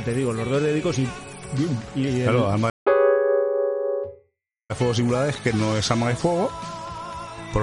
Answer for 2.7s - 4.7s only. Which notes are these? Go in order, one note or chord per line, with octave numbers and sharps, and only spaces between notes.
G4 G#4 B4 C#5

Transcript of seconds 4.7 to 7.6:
de fuego simulada es que no es arma de fuego, por